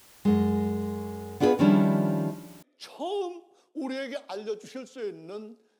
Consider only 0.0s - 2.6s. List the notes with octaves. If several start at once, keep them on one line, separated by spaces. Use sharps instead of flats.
F#2 G#3
B3 D4 F4 G#4 A4 B4
D#3 F3 G3 C#4 D4 E4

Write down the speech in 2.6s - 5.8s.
처음 우리에게 알려주실 수 있는